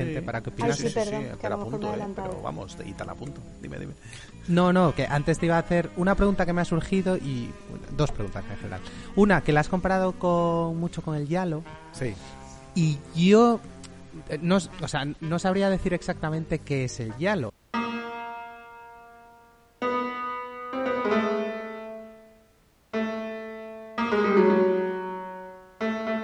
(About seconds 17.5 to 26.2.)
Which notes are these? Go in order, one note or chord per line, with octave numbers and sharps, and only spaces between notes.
A#3
B3
C4
B3
G#3
A3
A3
A#3
G#3
G3
F#3
F#3
A3
A3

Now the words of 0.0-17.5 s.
gente para que Ay, opinas sí, perdón, que a espera lo a mejor punto, eh, pero vamos, y tan a punto. Dime, dime. no no que antes te iba a hacer una pregunta que me ha surgido y dos preguntas en general una que la has comparado con mucho con el Yalo Sí. y yo no, o sea, no sabría decir exactamente qué es el Yalo.